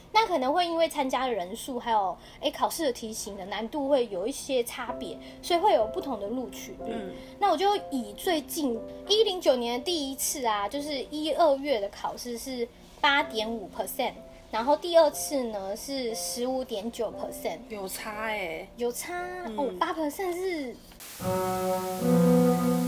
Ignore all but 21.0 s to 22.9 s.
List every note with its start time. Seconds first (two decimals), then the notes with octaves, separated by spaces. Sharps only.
21.21 F#3
22.00 F3 B3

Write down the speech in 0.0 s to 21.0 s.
那可能会因为参加的人数还有诶考试的题型的难度会有一些差别，所以会有不同的录取率。嗯那我就以最近一零九年的第一次啊，就是一二月的考试是 八点五 percent，然后第二次呢是十五点九 percent，有差哎、有差、哦，八 percent 是